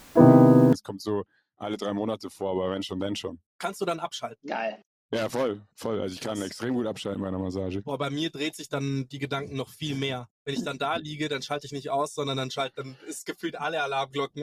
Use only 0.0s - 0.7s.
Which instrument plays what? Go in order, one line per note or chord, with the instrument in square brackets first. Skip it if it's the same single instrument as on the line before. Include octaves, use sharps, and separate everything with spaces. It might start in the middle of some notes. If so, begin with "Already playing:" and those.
[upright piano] C3 D#3 G3 B3 E4